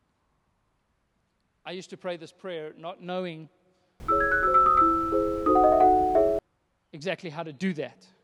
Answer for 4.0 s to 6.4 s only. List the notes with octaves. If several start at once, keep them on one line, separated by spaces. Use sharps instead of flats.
E4 G#4 C#5 E6
G#6
F#6
F#4 C5 E6
E6
D#6
E4 C5 E6
E4 G#4 C5
D#4 F#4 A4 C5 D#6
F#5
D#5
E5
D#4 F#4 A4 F#5
E4 G#4 C#5 E5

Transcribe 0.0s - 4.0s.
I used to pray this prayer not knowing